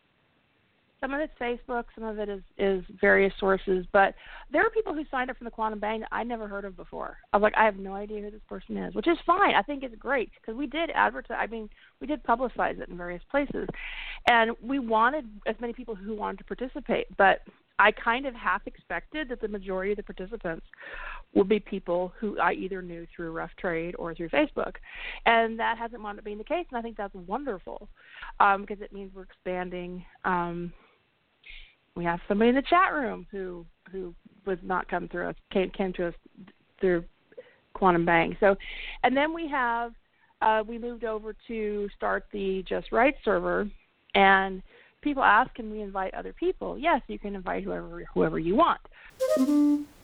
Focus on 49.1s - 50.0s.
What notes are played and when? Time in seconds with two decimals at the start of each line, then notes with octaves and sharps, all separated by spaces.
49.20 C5
49.29 D#5
49.38 C4
49.47 D4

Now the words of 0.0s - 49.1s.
some of it's Facebook, some of it is is various sources, but there are people who signed up from the Quantum Bang that I never heard of before. I was like, I have no idea who this person is, which is fine. I think it's great because we did advertise. I mean, we did publicize it in various places, and we wanted as many people who wanted to participate. But I kind of half expected that the majority of the participants would be people who I either knew through Rough Trade or through Facebook, and that hasn't wound up being the case. And I think that's wonderful um, because it means we're expanding. Um, we have somebody in the chat room who who was not come through us came came to us through Quantum Bang. So, and then we have uh, we moved over to start the Just Write server, and people ask, can we invite other people? Yes, you can invite whoever whoever you want.